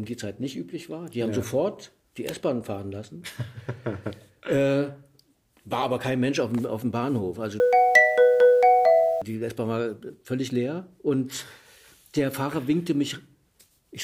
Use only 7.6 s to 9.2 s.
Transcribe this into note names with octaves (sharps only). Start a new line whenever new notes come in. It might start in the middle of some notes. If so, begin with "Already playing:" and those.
Already playing: B4
F#5
D#5 B6
B4
B4
F#5
E5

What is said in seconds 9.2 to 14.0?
die S-Bahn war völlig leer. Und der Fahrer winkte mich, ich